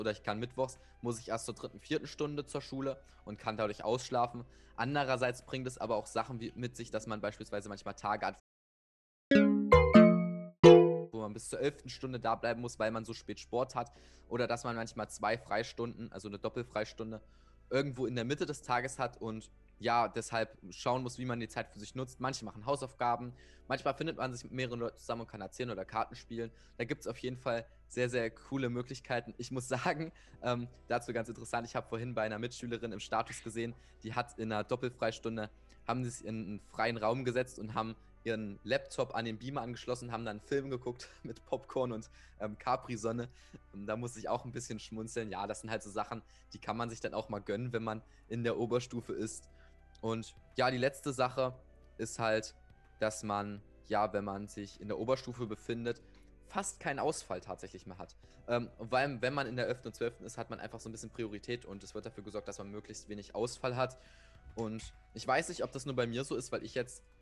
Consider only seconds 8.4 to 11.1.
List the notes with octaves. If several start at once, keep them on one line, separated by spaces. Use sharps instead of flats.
G#3 C#4
D#2 B4 C6 C7
F3 A3 D#5 C#7
E3 F4 A4 B4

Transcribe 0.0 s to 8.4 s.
Oder ich kann mittwochs, muss ich erst zur dritten, vierten Stunde zur Schule und kann dadurch ausschlafen. Andererseits bringt es aber auch Sachen wie, mit sich, dass man beispielsweise manchmal Tage hat,